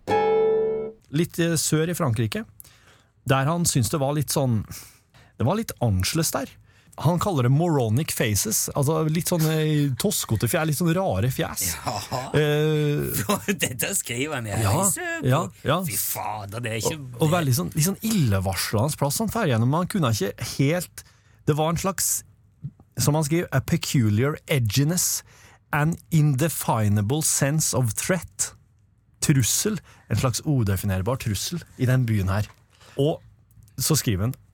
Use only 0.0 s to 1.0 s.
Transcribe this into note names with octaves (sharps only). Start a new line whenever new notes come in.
D2 G3 A4 G#5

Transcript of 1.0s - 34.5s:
litt eh, sør i Frankrike, der han syns det var litt sånn Det var litt annerledes der. Han kaller det moronic faces, altså litt sånn eh, toskete fjær, litt sånn rare fjes. Eh, Dette skriver han i Ja, ja, ja. Fy fader, det er ikke og, og veldig sånn, litt sånn illevarslende plass han fer gjennom. Han kunne ikke helt Det var en slags, som han skriver, a peculiar edginess. An indefinable sense of threat. Trussel. En slags udefinerbar trussel i den byen her. Og så skriver han